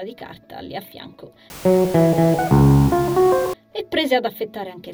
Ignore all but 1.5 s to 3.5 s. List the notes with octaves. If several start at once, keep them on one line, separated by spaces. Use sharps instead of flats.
F#3
E3
E3
F#5
C#2
F4
F#4
C5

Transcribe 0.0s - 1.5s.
di carta lì a fianco,